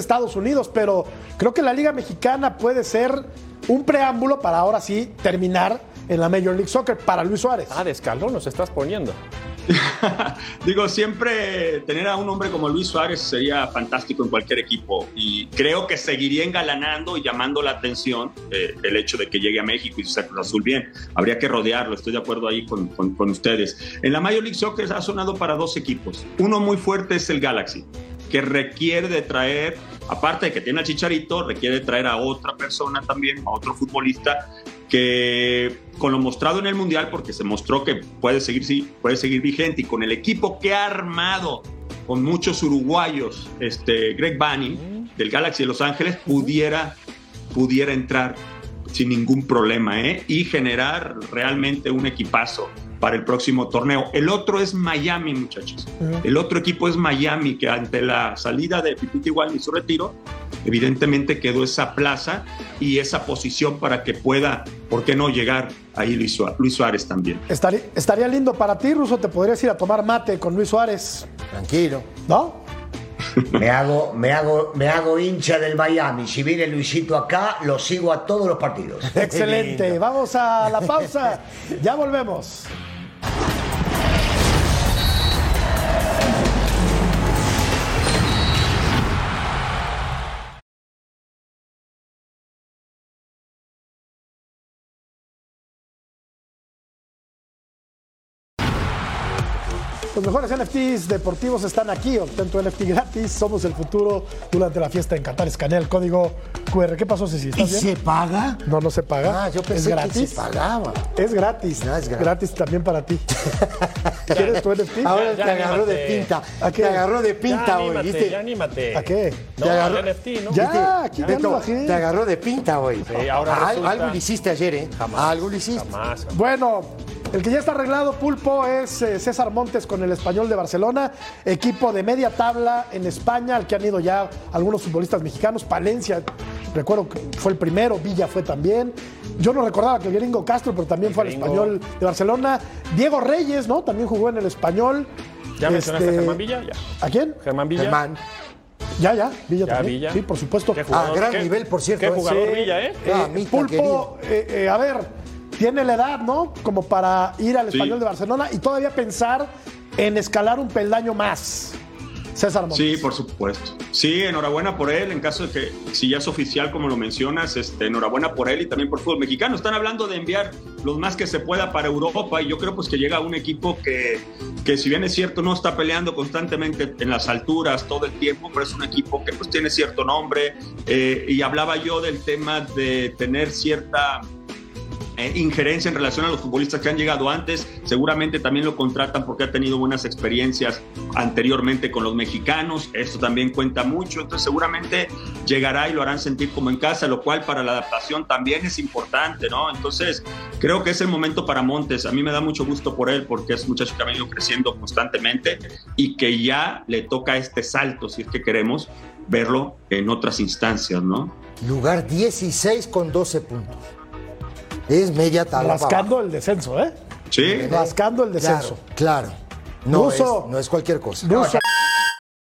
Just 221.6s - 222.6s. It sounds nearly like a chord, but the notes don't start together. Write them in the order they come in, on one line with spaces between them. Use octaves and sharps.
G#6 A#5 G6